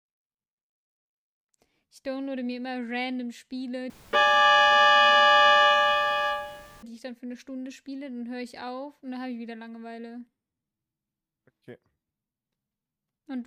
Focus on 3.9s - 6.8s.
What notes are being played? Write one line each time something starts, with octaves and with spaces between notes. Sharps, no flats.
D5 G#5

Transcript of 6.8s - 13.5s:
die ich dann für eine Stunde spiele, dann höre ich auf und dann habe ich wieder Langeweile. Okay. Und